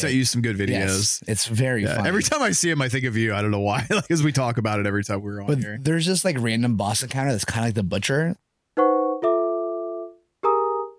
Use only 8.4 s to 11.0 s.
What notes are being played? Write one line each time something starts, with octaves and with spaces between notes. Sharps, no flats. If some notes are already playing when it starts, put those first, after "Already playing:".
D#4 B4 C5 F#5 C#6
F4 A4 E5 D6
G4 G#4 A#4 G#5 A#5 D#6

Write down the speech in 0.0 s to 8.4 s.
sent you some good videos. Yes, it's very Yeah, funny. every time I see him, I think of you. I don't know why. Like as we talk about it every time we're on But here. there's just like random boss encounter that's kind of like the butcher.